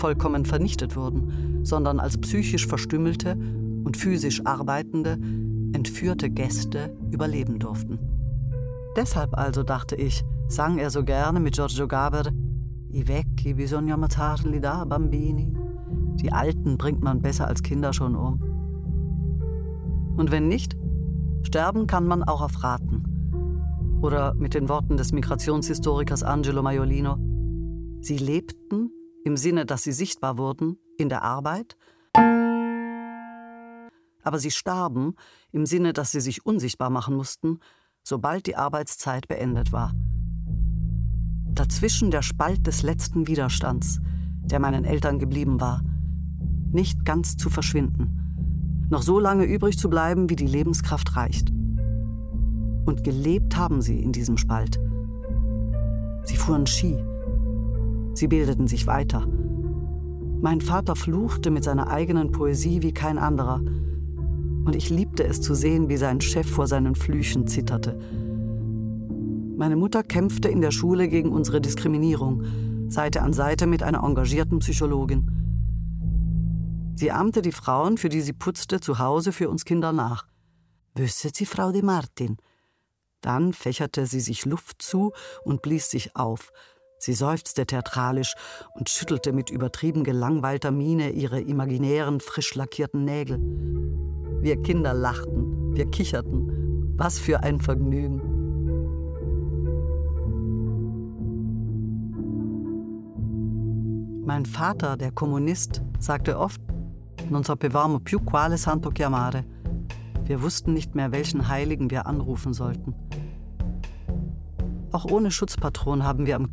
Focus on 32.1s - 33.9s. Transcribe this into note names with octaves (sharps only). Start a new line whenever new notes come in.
A#3 A5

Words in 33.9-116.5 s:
aber sie starben im Sinne, dass sie sich unsichtbar machen mussten, sobald die Arbeitszeit beendet war. Dazwischen der Spalt des letzten Widerstands, der meinen Eltern geblieben war, nicht ganz zu verschwinden, noch so lange übrig zu bleiben, wie die Lebenskraft reicht. Und gelebt haben sie in diesem Spalt. Sie fuhren Ski. Sie bildeten sich weiter. Mein Vater fluchte mit seiner eigenen Poesie wie kein anderer. Und ich liebte es zu sehen, wie sein Chef vor seinen Flüchen zitterte. Meine Mutter kämpfte in der Schule gegen unsere Diskriminierung, Seite an Seite mit einer engagierten Psychologin. Sie ahmte die Frauen, für die sie putzte, zu Hause für uns Kinder nach. Wüsste sie Frau de Martin? Dann fächerte sie sich Luft zu und blies sich auf. Sie seufzte theatralisch und schüttelte mit übertrieben gelangweilter Miene ihre imaginären, frisch lackierten Nägel. Wir Kinder lachten, wir kicherten. Was für ein Vergnügen. Mein Vater, der Kommunist, sagte oft, non sapevamo più quale santo chiamare. Wir wussten nicht mehr, welchen Heiligen wir anrufen sollten. Auch ohne Schutzpatron haben wir am